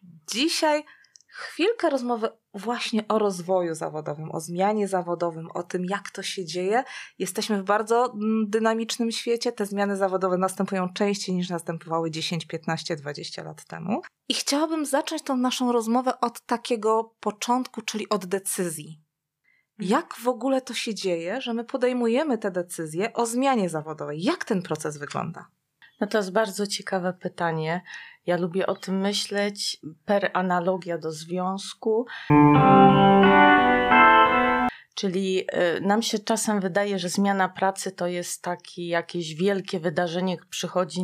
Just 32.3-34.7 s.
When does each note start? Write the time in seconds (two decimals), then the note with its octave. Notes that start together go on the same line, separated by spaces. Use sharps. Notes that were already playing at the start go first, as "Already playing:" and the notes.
Already playing: D3
32.55 G3 C4
32.89 G3
33.23 D4 F#4
33.58 B3
33.91 E4 A4 C5
34.26 B3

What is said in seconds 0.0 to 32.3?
Dzisiaj chwilkę rozmowy właśnie o rozwoju zawodowym, o zmianie zawodowym, o tym, jak to się dzieje. Jesteśmy w bardzo mm, dynamicznym świecie. Te zmiany zawodowe następują częściej niż następowały 10, 15, 20 lat temu. I chciałabym zacząć tą naszą rozmowę od takiego początku, czyli od decyzji. Jak w ogóle to się dzieje, że my podejmujemy te decyzje o zmianie zawodowej? Jak ten proces wygląda? No to jest bardzo ciekawe pytanie. Ja lubię o tym myśleć per analogia do związku,